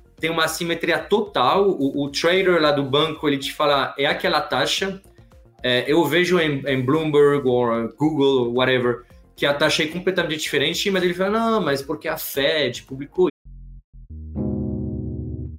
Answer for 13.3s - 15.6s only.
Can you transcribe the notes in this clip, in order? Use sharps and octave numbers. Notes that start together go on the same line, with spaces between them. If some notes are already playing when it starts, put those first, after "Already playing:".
F1
E1
D#2
C#2 G#2 B2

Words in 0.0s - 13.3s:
tem uma assimetria total. O, o, trader lá do banco ele te fala é aquela taxa. É, eu vejo em, em, Bloomberg ou Google, whatever, que a taxa é completamente diferente, mas ele fala não, mas porque a Fed publicou